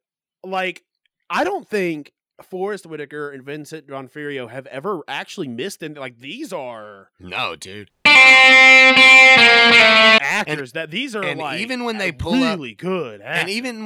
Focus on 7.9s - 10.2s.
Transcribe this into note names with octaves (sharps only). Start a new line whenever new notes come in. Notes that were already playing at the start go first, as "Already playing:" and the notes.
D4
C4
C4
A#3
A#3
A3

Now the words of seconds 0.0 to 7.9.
Like, I don't think Forest Whitaker and Vincent D'Onofrio have ever actually missed and like these are No, dude.